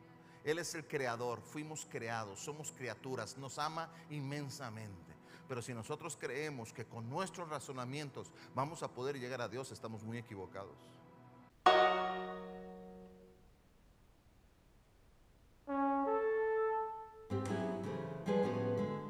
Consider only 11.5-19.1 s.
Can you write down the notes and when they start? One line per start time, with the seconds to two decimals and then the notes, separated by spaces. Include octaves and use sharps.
11.66 F#3 F#4 A#4 D#5 F#5
15.69 C#4
16.07 A4
17.30 G#2 C4 G4
17.48 F#3 B3 C#4 E4 G4 G#4
17.83 C#3 E3 A3 G#4 C5
18.26 F3 G3 G#3 G#4 B4 G#5
18.43 A2 F3 B3 C#4 F4 F#4
18.78 D3 G#3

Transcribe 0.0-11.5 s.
Él es el creador, fuimos creados, somos criaturas, nos ama inmensamente. Pero si nosotros creemos que con nuestros razonamientos vamos a poder llegar a Dios, estamos muy equivocados.